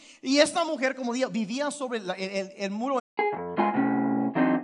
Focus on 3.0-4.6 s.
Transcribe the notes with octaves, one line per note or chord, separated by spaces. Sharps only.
G#4
C2 F2
G#2 G#3 F4 G#5
A2 C3 C#4
E3 F#3 C4 D4 D#4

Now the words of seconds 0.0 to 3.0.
y esta mujer, como digo, vivía sobre el, muro.